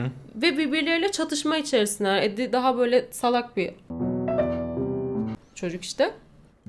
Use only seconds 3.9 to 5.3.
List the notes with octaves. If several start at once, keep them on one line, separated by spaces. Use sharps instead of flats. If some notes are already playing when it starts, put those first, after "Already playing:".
Already playing: E2
B2 F#3
E5
E2 D5
C3 G3
A2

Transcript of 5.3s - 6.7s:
çocuk işte.